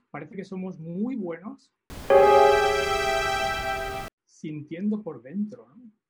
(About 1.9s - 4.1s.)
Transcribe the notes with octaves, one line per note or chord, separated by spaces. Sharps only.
G4 G#4 C#5 E5 G5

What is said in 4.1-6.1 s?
sintiendo por dentro.